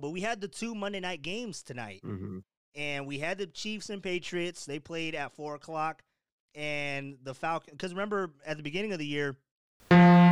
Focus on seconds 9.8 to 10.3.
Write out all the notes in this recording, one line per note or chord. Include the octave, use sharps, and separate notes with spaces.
F3